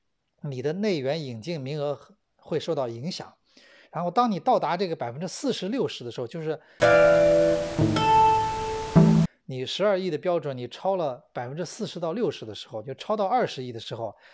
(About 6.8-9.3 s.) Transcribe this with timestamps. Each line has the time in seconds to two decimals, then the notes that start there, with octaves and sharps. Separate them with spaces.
6.82 E3 D5 F5
7.79 A2 D#3
7.96 A4
8.96 E3 G3 A3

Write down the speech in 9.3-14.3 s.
你十二亿的标准，你超了百分之四十到六十的时候，就超到二十亿的时候，